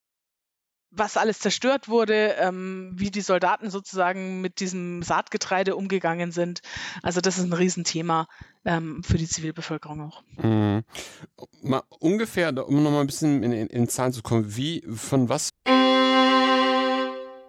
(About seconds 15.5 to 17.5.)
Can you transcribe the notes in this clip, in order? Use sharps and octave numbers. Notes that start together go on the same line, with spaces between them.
C4 G4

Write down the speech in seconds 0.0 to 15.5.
was alles zerstört wurde, ähm, wie die Soldaten sozusagen mit diesem Saatgetreide umgegangen sind. Also das ist ein Riesenthema ähm, für die Zivilbevölkerung auch. Mhm. Mal ungefähr, um nochmal ein bisschen in, in, in, Zahlen zu kommen, wie, von was